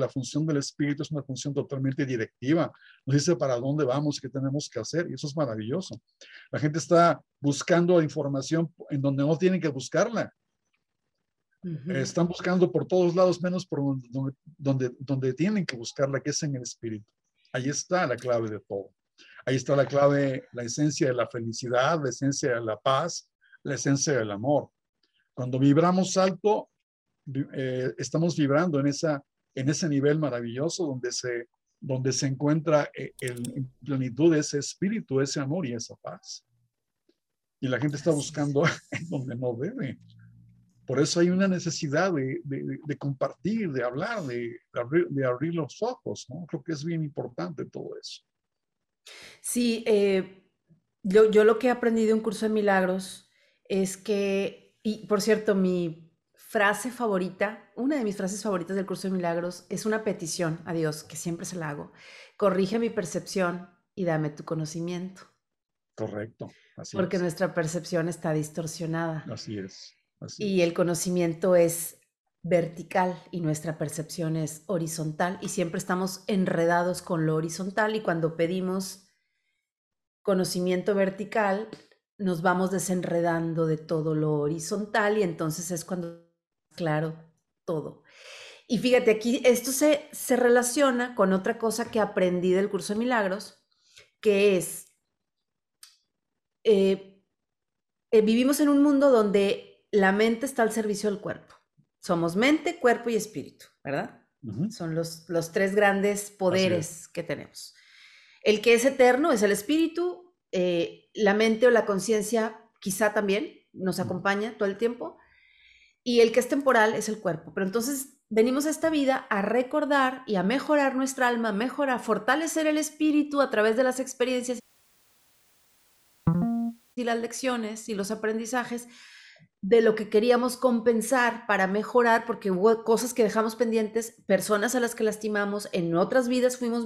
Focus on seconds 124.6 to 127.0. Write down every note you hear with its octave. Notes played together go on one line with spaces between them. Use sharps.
E3
F3
A#3